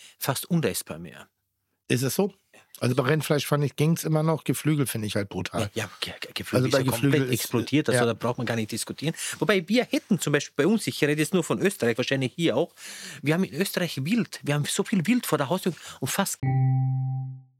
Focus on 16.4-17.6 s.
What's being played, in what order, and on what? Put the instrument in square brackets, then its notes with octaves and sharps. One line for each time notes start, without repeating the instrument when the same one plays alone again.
[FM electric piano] C3